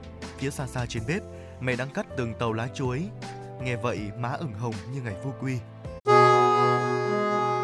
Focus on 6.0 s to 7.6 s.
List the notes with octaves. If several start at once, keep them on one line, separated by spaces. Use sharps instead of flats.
B2 G#4
B3
B2
B2
G#3
B2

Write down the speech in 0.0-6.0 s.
Phía xa xa trên bếp, mẹ đang cắt từng tàu lá chuối. Nghe vậy má ửng hồng như ngày vô quy.